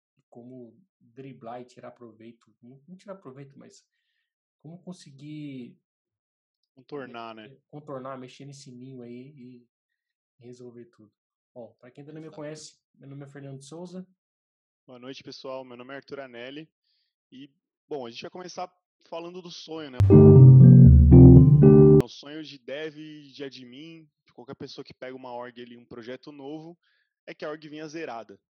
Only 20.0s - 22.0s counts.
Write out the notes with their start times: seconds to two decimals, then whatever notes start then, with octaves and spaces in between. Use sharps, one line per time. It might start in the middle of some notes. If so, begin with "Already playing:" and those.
Already playing: G2
20.10 D3 A3 D#4 G4
20.36 C3
20.61 F3 A#3
20.86 D2
21.11 C3 F3 C4 F4
21.36 D3
21.62 A3 D4 G4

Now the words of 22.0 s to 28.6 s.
O sonho de dev, de admin, de qualquer pessoa que pega uma org ali, um projeto novo, é que a org venha zerada.